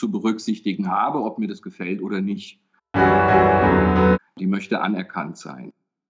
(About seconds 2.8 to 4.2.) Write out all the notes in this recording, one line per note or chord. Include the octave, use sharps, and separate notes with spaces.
F#2 E3 G3 C#4 F#4
F#2 E3 G3 C#4 F#4
E2 D3 F#3 B3
D3 F#3 B3